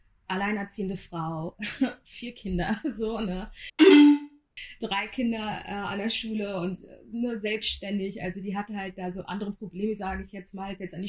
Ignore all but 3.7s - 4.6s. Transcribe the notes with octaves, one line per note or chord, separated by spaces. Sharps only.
D#4
G4
D4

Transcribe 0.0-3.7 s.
Alleinerziehende Frau, vier Kinder, so, ne,